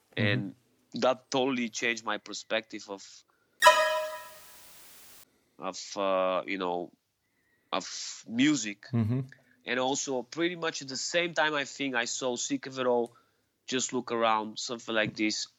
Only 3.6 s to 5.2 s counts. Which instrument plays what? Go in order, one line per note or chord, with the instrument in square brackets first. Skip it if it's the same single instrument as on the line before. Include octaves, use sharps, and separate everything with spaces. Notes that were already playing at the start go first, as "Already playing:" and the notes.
[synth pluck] D#5 B5 E6 G#6 A#6